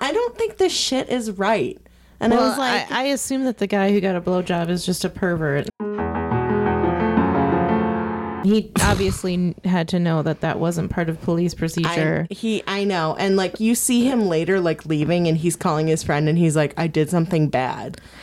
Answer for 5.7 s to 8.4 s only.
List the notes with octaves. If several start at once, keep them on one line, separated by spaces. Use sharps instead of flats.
G#3
E2
E2
B2
G#3
E2
F3
A3
F#2
C#3
F3
A3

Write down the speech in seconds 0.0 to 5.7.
I don't think this shit is right. And I Well, was like, I, I assume that the guy who got a blowjob is just a pervert.